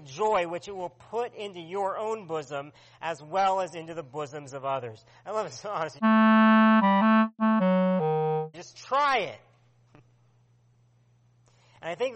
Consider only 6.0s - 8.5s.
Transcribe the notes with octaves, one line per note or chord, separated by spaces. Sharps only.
A3
G3
A3
A3
F#3
D#3